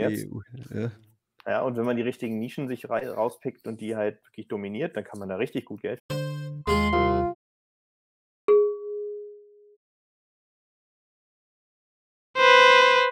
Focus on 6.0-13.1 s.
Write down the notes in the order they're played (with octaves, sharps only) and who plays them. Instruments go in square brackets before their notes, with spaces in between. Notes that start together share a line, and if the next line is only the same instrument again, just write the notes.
[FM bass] D3 [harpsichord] C5
[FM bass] D#2 [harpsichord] G#3 F4 G#4 [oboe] C6
[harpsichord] C2 [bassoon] F4
[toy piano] G#4
[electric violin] B4 C5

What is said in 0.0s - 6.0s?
jetzt. EU, ja. ja. und wenn man die richtigen Nischen sich rauspickt und die halt wirklich dominiert, dann kann man da richtig gut Geld